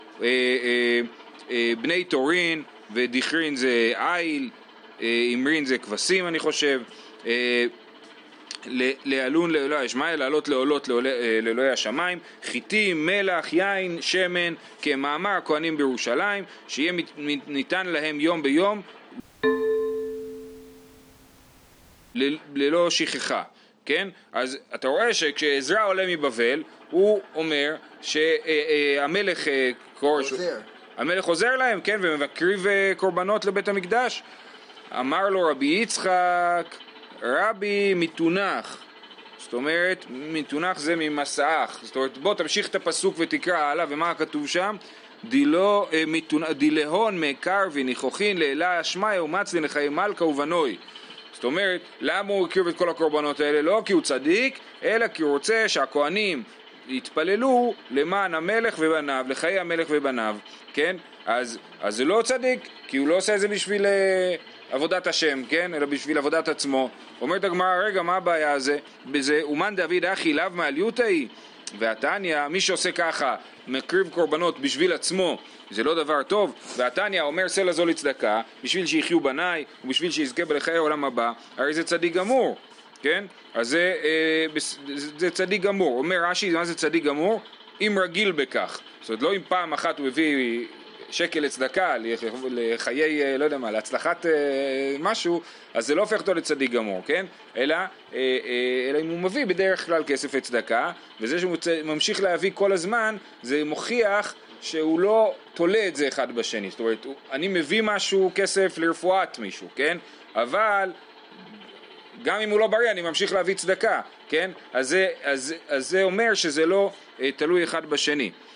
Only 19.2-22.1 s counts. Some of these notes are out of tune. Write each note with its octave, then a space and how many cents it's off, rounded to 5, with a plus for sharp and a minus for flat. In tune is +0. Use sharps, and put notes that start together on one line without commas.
C4 +0 A4 +0